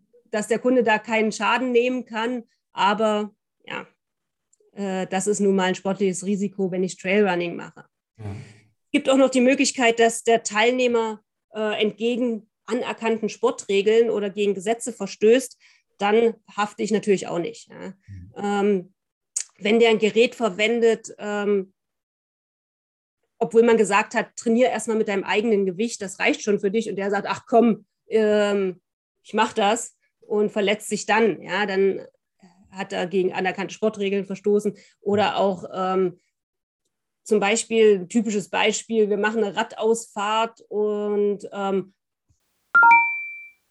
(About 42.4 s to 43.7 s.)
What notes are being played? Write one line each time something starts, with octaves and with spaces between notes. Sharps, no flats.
F6
A#5
D7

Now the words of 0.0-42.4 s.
dass der Kunde da keinen Schaden nehmen kann. Aber ja, äh, das ist nun mal ein sportliches Risiko, wenn ich Trailrunning mache. Ja. Es gibt auch noch die Möglichkeit, dass der Teilnehmer äh, entgegen anerkannten Sportregeln oder gegen Gesetze verstößt, dann hafte ich natürlich auch nicht. Ja. Mhm. Ähm, wenn der ein Gerät verwendet, ähm, obwohl man gesagt hat, trainiere erstmal mit deinem eigenen Gewicht, das reicht schon für dich, und der sagt, ach komm, ähm, ich mache das und verletzt sich dann, ja, dann hat er gegen anerkannte Sportregeln verstoßen. Oder auch ähm, zum Beispiel, typisches Beispiel, wir machen eine Radausfahrt und ähm,